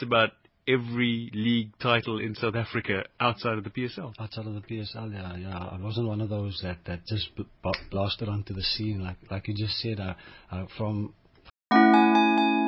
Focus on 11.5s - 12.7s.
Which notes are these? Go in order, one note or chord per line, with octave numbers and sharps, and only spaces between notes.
A3 C#4 E4 F#5
G#5
G#5
G#5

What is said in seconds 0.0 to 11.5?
about every league title in South Africa outside of the PSL. Outside of the PSL, yeah, yeah, I wasn't one of those that, that just b- blasted onto the scene. Like like you just said, uh, uh, from